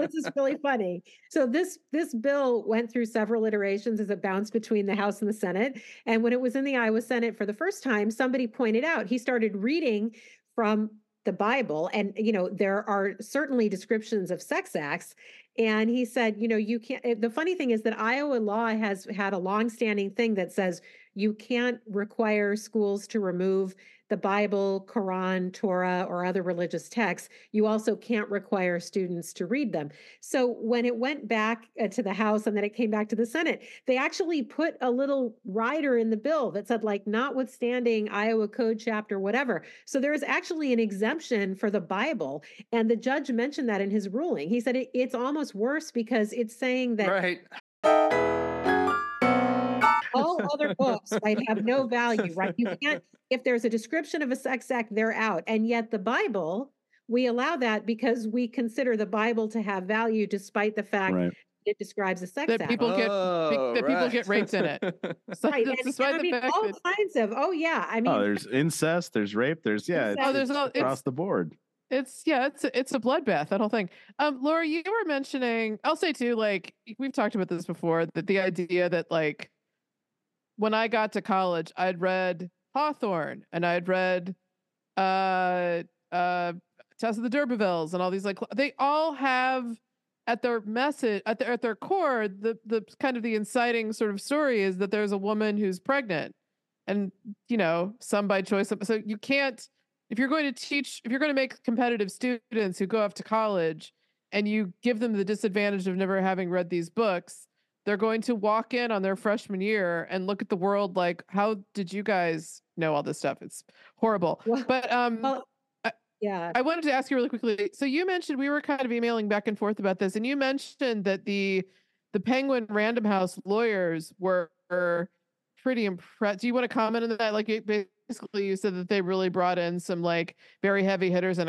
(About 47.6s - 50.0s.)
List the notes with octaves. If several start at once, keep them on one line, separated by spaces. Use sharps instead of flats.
D#4 A4 D#5 E5 F#5 G5
E1 E4 G#4 B4 B6
F#2 F#4 G#4 G#6
D6 F6
B1 B3 C4 E6 C#7
A5 A#5 D6 E6 F#6 C#7